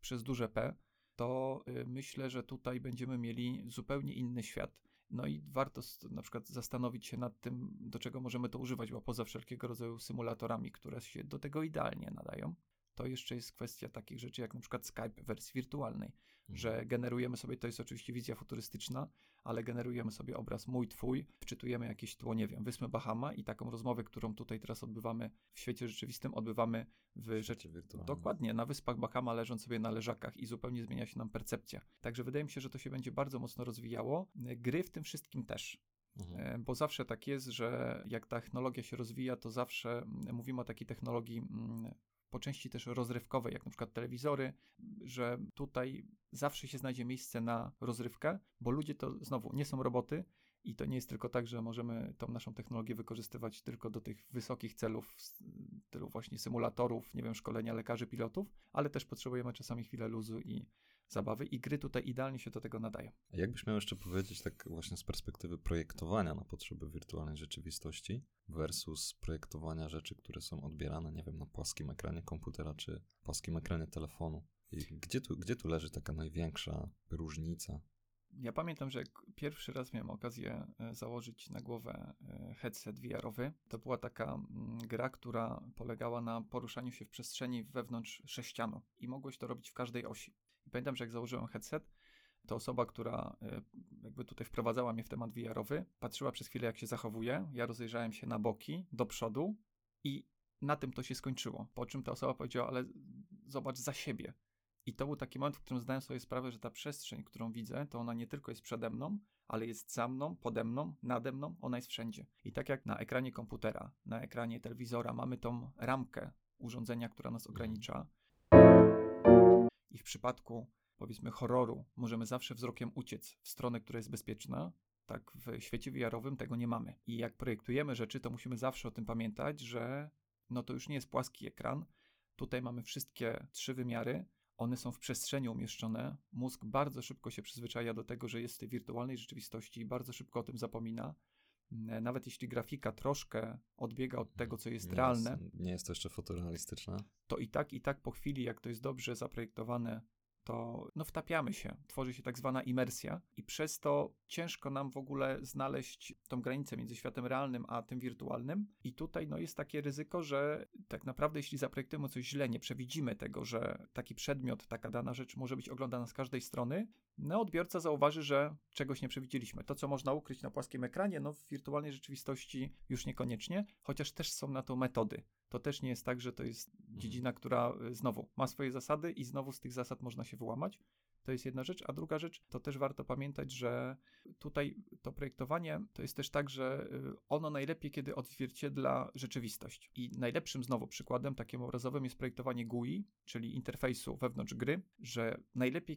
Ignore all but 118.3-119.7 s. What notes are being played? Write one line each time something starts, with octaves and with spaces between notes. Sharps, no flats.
A2 F3 A3 C4 C#5 D#5
A#2 F#3 A#3 D5